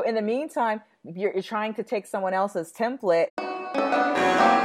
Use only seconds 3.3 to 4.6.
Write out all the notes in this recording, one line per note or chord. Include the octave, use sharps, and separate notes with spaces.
F#4
C#4 A4
B3 D4 F#5
E2 C3 F#3 C#5
A#3 C4 G4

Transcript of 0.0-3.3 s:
In the meantime, you're, you're trying to take someone else's template